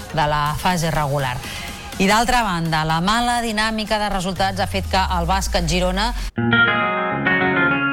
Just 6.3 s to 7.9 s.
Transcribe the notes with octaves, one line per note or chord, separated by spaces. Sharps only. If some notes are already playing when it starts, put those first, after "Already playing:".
A#2
A#2 A#3 A#4
G#3 C4 G#4
F#3
C4
C#2
F#3 G#3 F#4
C#3 F#3 F#4
D#2 F3 F4
C#4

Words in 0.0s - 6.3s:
de la fase regular. I d'altra banda, la mala dinàmica de resultats ha fet que el bàsquet Girona